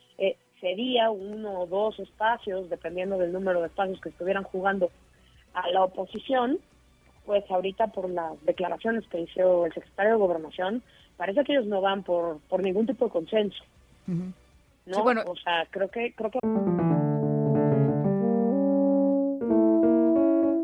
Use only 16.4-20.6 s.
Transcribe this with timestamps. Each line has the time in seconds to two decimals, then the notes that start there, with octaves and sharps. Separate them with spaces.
16.43 A3
16.55 G3
16.67 F3
16.79 E3
16.90 D3 A3
17.23 D3
17.46 C#3
17.55 D3
17.71 C#3
17.88 D3
18.04 G3
18.20 A#3
18.52 C#4
19.41 A#3
19.50 A3 E4
19.83 A#3
20.16 C#4
20.43 C#4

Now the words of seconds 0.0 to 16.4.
eh, sería uno o dos espacios, dependiendo del número de espacios que estuvieran jugando a la oposición, pues ahorita por las declaraciones que hizo el secretario de Gobernación, parece que ellos no van por, por ningún tipo de consenso. ¿no? bueno. O sea, creo que, creo que